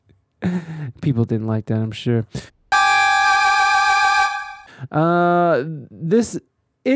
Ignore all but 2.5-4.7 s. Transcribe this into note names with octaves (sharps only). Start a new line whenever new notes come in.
G5 G#5 D6